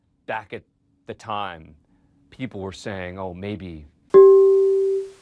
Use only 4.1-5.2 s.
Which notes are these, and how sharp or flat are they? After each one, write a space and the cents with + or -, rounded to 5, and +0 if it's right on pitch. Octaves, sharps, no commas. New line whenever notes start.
G4 -15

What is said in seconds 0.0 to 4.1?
back at the time, people were saying, oh, maybe